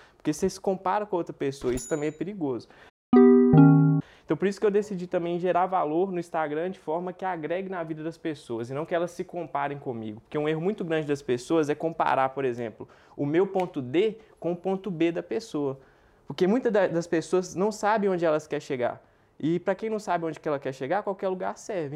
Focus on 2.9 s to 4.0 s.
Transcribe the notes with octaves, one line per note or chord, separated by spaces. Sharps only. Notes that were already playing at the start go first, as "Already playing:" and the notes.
B3 G4
D#3 C#4